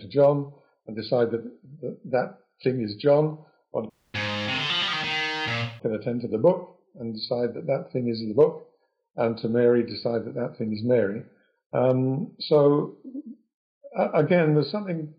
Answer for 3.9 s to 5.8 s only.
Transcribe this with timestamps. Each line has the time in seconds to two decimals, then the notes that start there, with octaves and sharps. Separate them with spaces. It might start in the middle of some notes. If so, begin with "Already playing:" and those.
4.15 G#2
4.48 C3
4.53 D#3
4.59 D3
4.70 F3
4.82 G3
4.88 F3
4.93 D#3
5.04 D#3
5.47 A#2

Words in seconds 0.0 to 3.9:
to John and decide that that, that thing is John. One